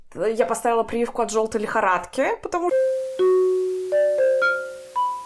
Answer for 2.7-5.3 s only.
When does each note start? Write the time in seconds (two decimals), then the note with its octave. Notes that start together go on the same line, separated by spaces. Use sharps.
2.71 C5
3.19 F#4
3.92 D5
4.18 C5
4.42 F6
4.96 B5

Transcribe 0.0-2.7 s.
я поставила прививку от желтой лихорадки, потому